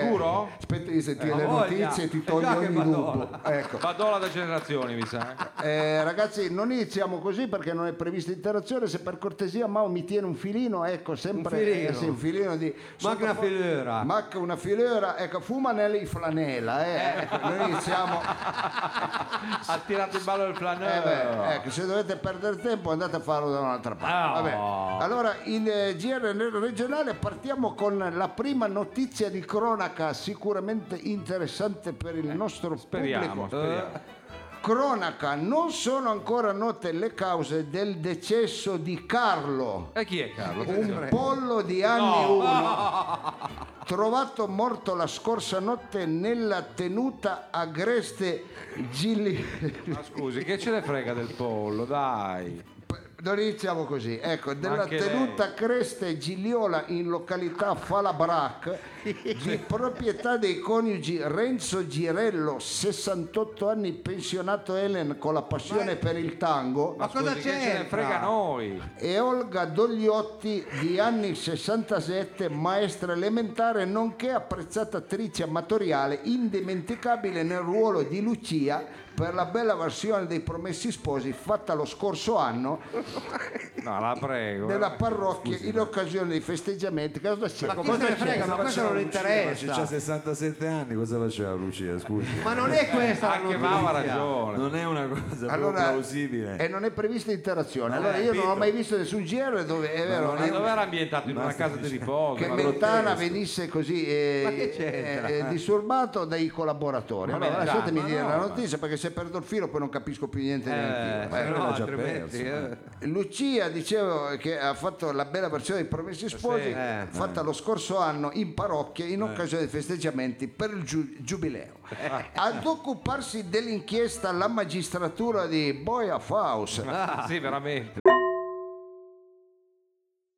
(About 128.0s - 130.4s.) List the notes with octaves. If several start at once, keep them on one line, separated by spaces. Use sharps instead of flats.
F#4 E5 C6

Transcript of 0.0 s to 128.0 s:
sicuro? Aspetta di sentire Eh, le voglia. notizie e ti È togli ogni Badola. dubbio. Ecco. Badola da generazioni, mi sa. Eh, ragazzi, non iniziamo così perché non è prevista interazione. Se per cortesia Mao mi tiene un filino, ecco, sempre Un filino. eh, sì, un filino di. Manca una filera. Manca una filera, ecco, fumanelli in flanella. Eh. Ecco, noi iniziamo. Ha tirato in ballo il Eh flanello. beh, ecco, se dovete perdere tempo andate a farlo da un'altra parte. Vabbè. Allora, in eh, GR regionale partiamo con la prima notizia di cronaca sicuramente interessante per il nostro Speriamo, pubblico. speriamo. Cronaca, non sono ancora note le cause del decesso di Carlo, E chi è Carlo? un pollo di anni uno, trovato morto la scorsa notte nella tenuta agreste Gilli. Ma scusi, che ce ne frega del pollo, dai. Non iniziamo così, ecco, della tenuta Creste Gigliola in località Falabrac, di proprietà dei coniugi Renzo Girello, 68 anni, pensionato Elen con la passione per il tango, Ma cosa Scusi, che ce ne frega noi? e Olga Dogliotti, di anni 67, maestra elementare, nonché apprezzata attrice amatoriale, indimenticabile nel ruolo di Lucia per la bella versione dei Promessi Sposi fatta lo scorso anno No, la prego. nella eh. parrocchia in occasione dei festeggiamenti. Cosa c'è? Ma chi Cosa se ne frega, ma questo non C'ha interessa. 67 anni, cosa faceva Lucia? Scusi. Ma non è questa la Anche. Mao ha ragione. Non è una cosa Allora, plausibile. e non è prevista interazione. Allora io non ho mai visto nessun GR dove è vero Ma dove era ambientato? In una casa di riposo? che Mentana venisse così eh, eh, eh, disturbato dai collaboratori. Ma Allora lasciatemi dire la notizia perché se perdo il filo poi non capisco più niente Eh, se no, già perso. Eh. Lucia dicevo che ha fatto la bella versione dei Promessi Sposi Sì. Eh. fatta lo scorso anno in parrocchia in occasione dei festeggiamenti per il giu- giubileo. Ad occuparsi dell'inchiesta la magistratura di Boia Faus Ah, sì, veramente.